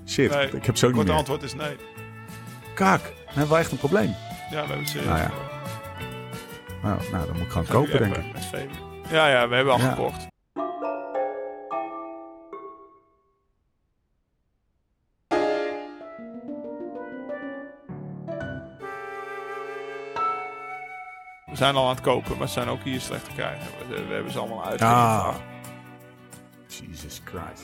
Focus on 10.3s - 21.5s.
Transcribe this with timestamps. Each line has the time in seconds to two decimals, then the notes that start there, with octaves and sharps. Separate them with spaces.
10.56 D4 F4 F#4 E5 F5 D6
10.82 B4 C#5 E5 A5 A#5
11.14 G#4 C5 D5 D#5 G5 G#5
11.71 E4 E5 G5 A5 D6
12.53 G4
15.31 D4 F4 G#4 D#5
16.01 E5
16.19 A#3
16.34 B3
16.48 D4
16.64 A#4
16.80 F4
16.95 B4
17.12 C4
17.29 D5
17.42 C#4
17.89 A2 D3 F#3
18.28 E4 D5
18.40 D2 G2 C3 F#6
18.80 C#3 G4 A4
20.16 F#5 E6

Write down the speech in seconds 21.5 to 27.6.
We zijn al aan het kopen, maar ze zijn ook hier slecht te krijgen. We, we hebben ze allemaal uit. Ah. Christ.